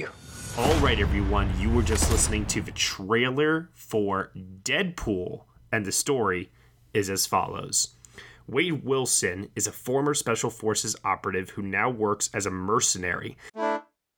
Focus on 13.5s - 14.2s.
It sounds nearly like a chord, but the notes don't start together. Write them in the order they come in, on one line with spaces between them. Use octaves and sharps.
A3 E4 D4